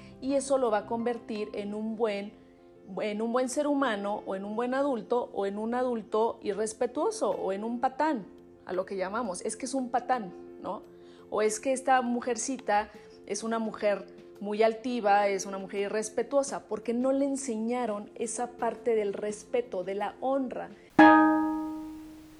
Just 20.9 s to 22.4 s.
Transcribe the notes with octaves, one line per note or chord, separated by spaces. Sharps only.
D#4 G#5